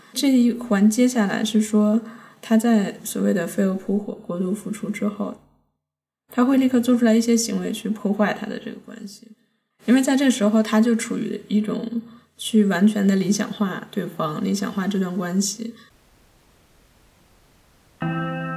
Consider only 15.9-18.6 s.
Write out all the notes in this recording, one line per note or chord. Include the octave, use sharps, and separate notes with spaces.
E3 C4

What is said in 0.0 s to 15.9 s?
这一环接下来是说，他在所谓的飞蛾扑火、过度付出之后，他会立刻做出来一些行为去破坏他的这个关系，因为在这时候他就处于一种去完全的理想化对方、理想化这段关系